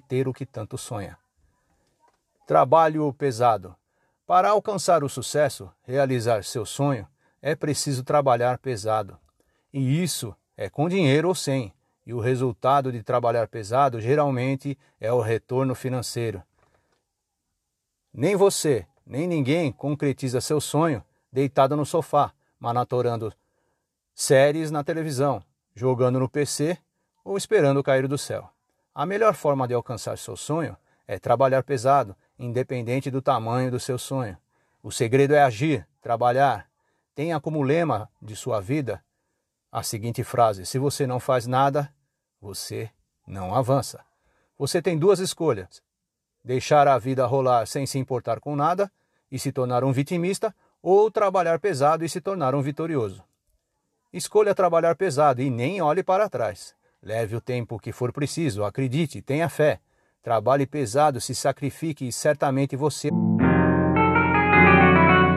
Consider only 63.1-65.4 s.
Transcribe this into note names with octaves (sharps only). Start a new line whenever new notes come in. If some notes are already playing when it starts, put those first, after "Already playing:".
Already playing: A2 F3
F2 C3 D#3 F#3
A4
A#4
G#4
F2 D3 F#3 G#4
G4
F#4
E4
F#4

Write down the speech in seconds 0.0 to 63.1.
ter o que tanto sonha. Trabalho pesado. Para alcançar o sucesso, realizar seu sonho, é preciso trabalhar pesado. E isso é com dinheiro ou sem. E o resultado de trabalhar pesado geralmente é o retorno financeiro. Nem você, nem ninguém concretiza seu sonho deitado no sofá, manatorando séries na televisão, jogando no PC ou esperando cair do céu. A melhor forma de alcançar seu sonho é trabalhar pesado, independente do tamanho do seu sonho. O segredo é agir, trabalhar. Tenha como lema de sua vida a seguinte frase: Se você não faz nada, você não avança. Você tem duas escolhas: deixar a vida rolar sem se importar com nada e se tornar um vitimista, ou trabalhar pesado e se tornar um vitorioso. Escolha trabalhar pesado e nem olhe para trás. Leve o tempo que for preciso, acredite, tenha fé. Trabalhe pesado, se sacrifique e certamente você